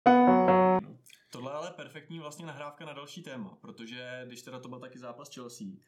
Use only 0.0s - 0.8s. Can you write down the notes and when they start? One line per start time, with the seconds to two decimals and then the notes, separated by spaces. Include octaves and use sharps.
0.06 B3 F#5
0.27 F#3
0.48 F#3